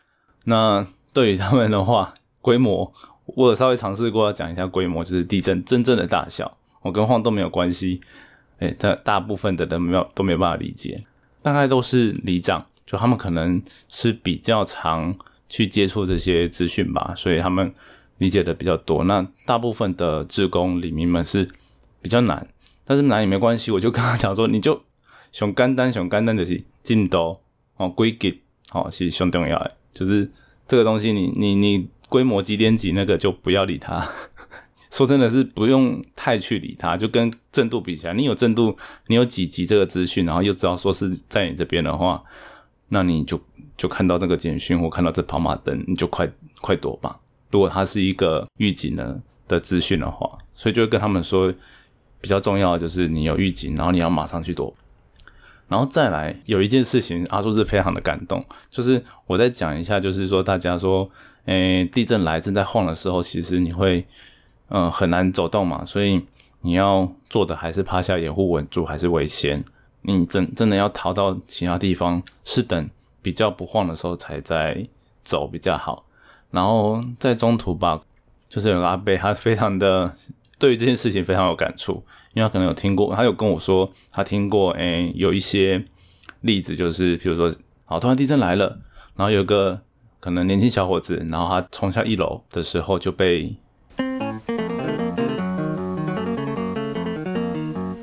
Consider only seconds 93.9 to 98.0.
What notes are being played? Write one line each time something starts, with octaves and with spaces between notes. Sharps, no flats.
C4
A2 C#4
A#3
F2 A3
A#3
C3 C4
D#3 A3
F2 A#3
C3 D#3 A#3
A3
F#2 F#3
D#3
F#2
D#3
F#3
F#2 A3
A#3
C#3 A3
A3
F#2 A#3
C#3 A3
F2 A3
A3
D#3
F#3
F2 A#3
D#3
F#2